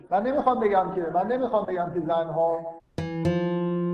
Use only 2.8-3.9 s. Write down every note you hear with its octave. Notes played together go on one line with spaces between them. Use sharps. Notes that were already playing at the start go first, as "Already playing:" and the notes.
E3
F3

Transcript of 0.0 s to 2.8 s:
من نمی‌خوام بگم که من نمی‌خوام بگم که زنها